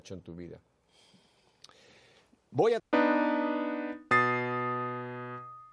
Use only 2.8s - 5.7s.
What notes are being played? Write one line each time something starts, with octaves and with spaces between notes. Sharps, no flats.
B3 D4 D#4 B4
B2 D#6 A6 C7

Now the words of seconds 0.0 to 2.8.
hecho en tu vida. Voy a